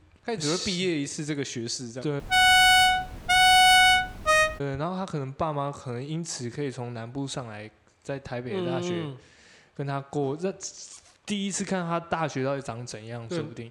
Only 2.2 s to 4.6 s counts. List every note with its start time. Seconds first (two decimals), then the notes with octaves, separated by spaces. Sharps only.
2.32 F#5
3.30 F#5
4.27 D#5